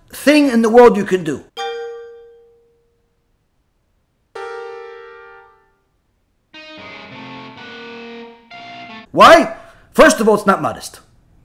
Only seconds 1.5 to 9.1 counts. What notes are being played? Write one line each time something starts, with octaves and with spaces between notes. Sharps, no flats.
A#4 G5 D6 G6 A#6
G4 A4 A#4
D#4
F#2 G#3
C3 A3
A#3 F#5
B1 F5
A3